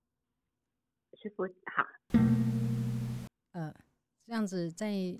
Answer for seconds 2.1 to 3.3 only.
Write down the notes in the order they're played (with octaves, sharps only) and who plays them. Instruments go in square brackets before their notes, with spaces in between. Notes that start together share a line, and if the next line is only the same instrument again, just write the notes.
[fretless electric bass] B2 F#3 A3 A#3